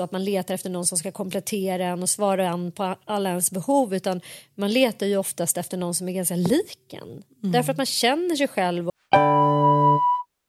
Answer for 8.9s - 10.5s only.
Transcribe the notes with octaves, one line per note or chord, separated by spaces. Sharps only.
D3 D5 G5 B5